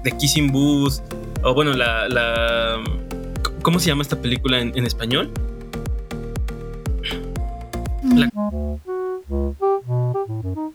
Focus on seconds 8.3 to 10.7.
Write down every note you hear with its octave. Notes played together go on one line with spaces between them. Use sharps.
G#3
D2
F#4
C#2
G4
B2
G4
A2
F#2
D#4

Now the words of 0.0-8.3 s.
The Kissing Booth o bueno, la, ¿cómo se llama esta película en español? La